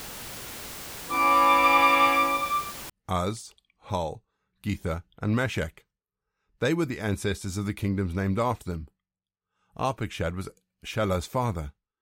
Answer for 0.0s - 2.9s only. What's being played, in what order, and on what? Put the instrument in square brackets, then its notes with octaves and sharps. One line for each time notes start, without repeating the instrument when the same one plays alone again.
[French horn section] E3 B3 C#4 [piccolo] D6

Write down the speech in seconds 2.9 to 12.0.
Uz, Hul, Gether, and Meshech. They were the ancestors of the kingdoms named after them. Arpachshad was Shelah's father,